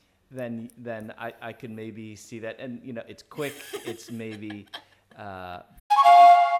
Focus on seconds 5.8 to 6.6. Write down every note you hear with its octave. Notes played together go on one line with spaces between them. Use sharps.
G#5
C#6
F5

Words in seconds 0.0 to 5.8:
then then I I can maybe see that, and you know, it's quick. It's maybe, uh,